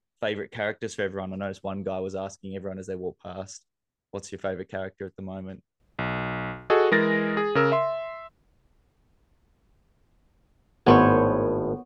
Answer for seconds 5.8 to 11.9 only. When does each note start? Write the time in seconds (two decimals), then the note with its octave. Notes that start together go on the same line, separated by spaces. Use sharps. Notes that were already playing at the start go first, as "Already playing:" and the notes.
5.99 B1
6.70 F#4 G#4 A4 D#5
6.91 E3 G#3 G#4 A#4 A6 A#6
7.37 G#4
7.55 C#3 A#4 E6
7.72 E5 C6
10.86 G#1 A2 B3 C5 C#5 G#5